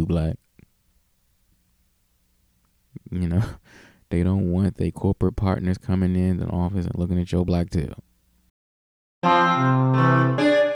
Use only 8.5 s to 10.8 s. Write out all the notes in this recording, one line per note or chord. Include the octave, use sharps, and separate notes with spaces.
F3 C4 F4
C3
E3 A3
D4 G#4 D5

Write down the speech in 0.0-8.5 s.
black. You know, they don't want their corporate partners coming in the office and looking at your black tail.